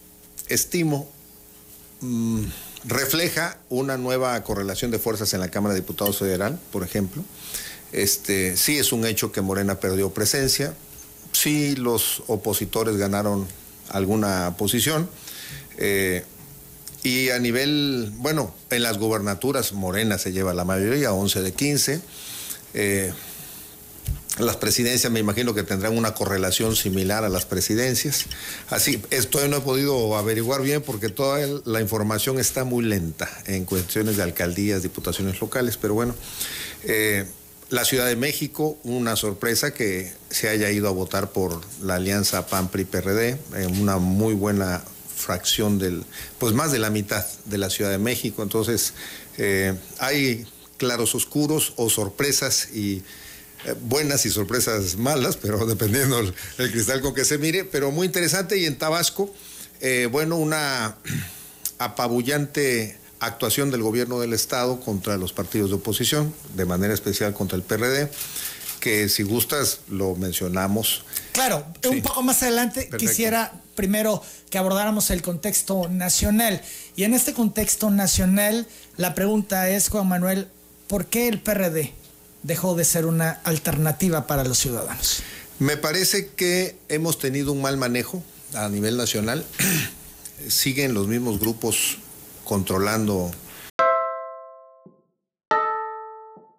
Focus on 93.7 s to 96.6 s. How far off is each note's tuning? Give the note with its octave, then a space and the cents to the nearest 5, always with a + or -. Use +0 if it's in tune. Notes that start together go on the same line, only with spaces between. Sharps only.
C5 +10 E5 +5
A4 +0 D#5 +0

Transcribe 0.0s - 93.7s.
estimo mm, refleja una nueva correlación de fuerzas en la Cámara de Diputados Federal, por ejemplo. Este, sí es un hecho que Morena perdió presencia, sí los opositores ganaron alguna posición. eh, y a nivel, bueno, en las gubernaturas Morena se lleva la mayoría, 11 de 15. Eh, las presidencias me imagino que tendrán una correlación similar a las presidencias. Así, esto no he podido averiguar bien porque toda la información está muy lenta en cuestiones de alcaldías, diputaciones locales, pero bueno. eh, la Ciudad de México, una sorpresa que se haya ido a votar por la alianza PAN-PRI-PRD, en una muy buena fracción del, pues más de la mitad de la Ciudad de México. Entonces, eh, hay claros oscuros o sorpresas y eh, buenas y sorpresas malas, pero dependiendo el, el cristal con que se mire, pero muy interesante. Y en Tabasco, eh, bueno, una apabullante actuación del gobierno del Estado contra los partidos de oposición, de manera especial contra el PRD, que si gustas lo mencionamos. Claro, Sí. un poco más adelante Perfecto. quisiera primero que abordáramos el contexto nacional. Y en este contexto nacional, la pregunta es, Juan Manuel, ¿por qué el PRD dejó de ser una alternativa para los ciudadanos? Me parece que hemos tenido un mal manejo a nivel nacional. Siguen los mismos grupos controlando